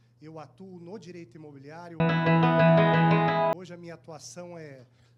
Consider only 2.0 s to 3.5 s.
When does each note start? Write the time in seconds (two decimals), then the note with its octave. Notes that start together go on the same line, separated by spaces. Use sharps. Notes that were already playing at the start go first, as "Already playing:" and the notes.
Already playing: E3 B3
2.09 E4
2.26 E3
2.43 B3
2.59 E3
2.77 G#3
2.93 E3
3.11 G#3
3.28 E4